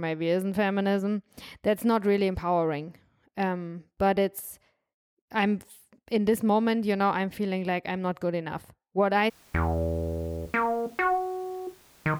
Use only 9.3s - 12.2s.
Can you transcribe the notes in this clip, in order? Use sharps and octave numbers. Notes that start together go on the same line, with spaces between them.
E2
A#3
F#4
D#3